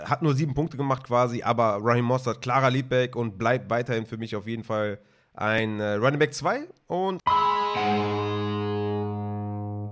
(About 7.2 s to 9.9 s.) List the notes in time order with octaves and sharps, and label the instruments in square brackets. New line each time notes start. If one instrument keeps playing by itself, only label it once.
[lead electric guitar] G#4 D#5 [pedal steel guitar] B5 C6 E6
[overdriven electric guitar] G#2 F#5